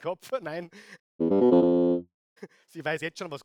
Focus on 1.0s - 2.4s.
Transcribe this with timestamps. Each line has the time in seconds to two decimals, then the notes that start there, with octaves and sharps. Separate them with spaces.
1.20 E2
1.30 G2
1.41 B2
1.51 F2
1.62 F2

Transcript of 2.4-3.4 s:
sie weiß jetzt schon, was